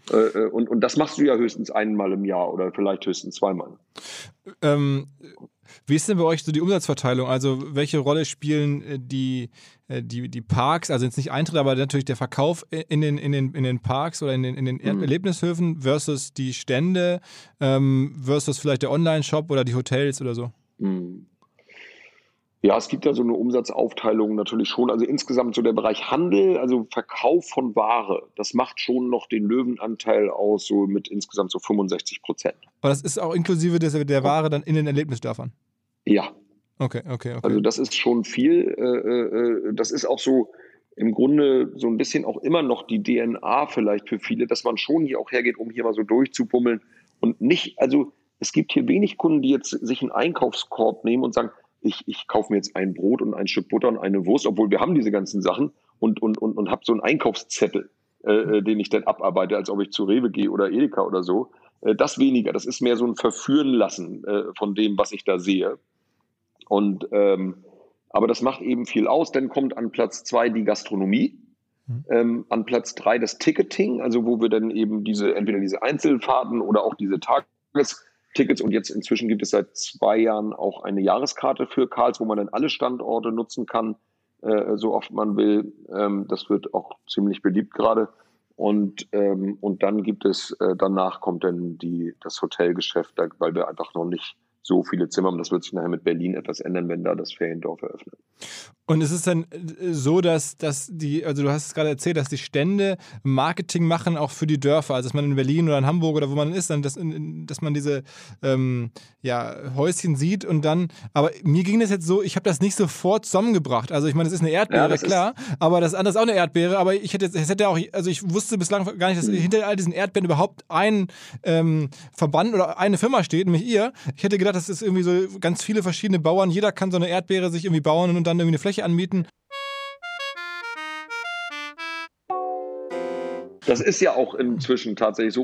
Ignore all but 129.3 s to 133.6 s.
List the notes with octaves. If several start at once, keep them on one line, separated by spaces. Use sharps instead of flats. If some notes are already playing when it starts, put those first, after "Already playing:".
C#5
F5
C#5
F4
A#4
D#4
A#4
F5
D4
E4
D4 F#4 A4 C5
F#2 F3 B3 C4 G4